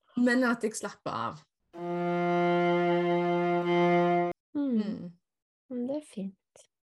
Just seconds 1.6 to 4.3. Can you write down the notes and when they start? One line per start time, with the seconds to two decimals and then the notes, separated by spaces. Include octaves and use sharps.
1.79 F3
3.65 F3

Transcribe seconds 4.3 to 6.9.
Mm. Mm. Mm, Det er fint.